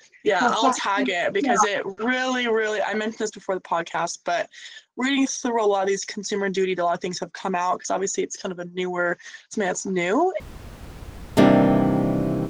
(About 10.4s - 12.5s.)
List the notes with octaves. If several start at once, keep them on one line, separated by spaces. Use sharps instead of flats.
C3 D#3 E3 G3 A#3 D4